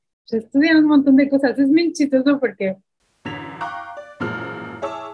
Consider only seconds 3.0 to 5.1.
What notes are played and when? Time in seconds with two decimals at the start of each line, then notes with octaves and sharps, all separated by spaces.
3.25 A1 F#2 D3 G#6 B6 F7
3.61 F5 G5 A#5 C#6 D6 F#6
3.97 D5
4.20 A1 F#2 A#2 F3 G#3 F6
4.82 E4 G#4 C#5 A5 D6 E6